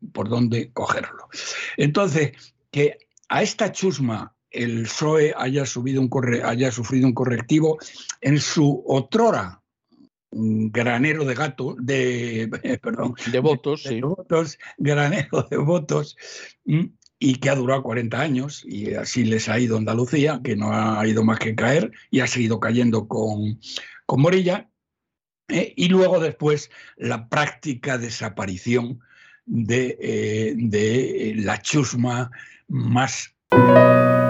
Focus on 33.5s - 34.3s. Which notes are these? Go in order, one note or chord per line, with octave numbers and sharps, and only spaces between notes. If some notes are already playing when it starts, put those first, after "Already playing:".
B2 F#3 B4
C#5
D#5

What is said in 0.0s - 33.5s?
por dónde cogerlo. Entonces, que a esta chusma el PSOE haya, subido un haya sufrido un correctivo en su otrora granero de gato, de, perdón, de votos, de, votos, granero de votos, y que ha durado 40 años, y así les ha ido Andalucía, que no ha ido más que caer, y ha seguido cayendo con, con Morilla, ¿eh? y luego después la práctica desaparición de, eh, de la chusma más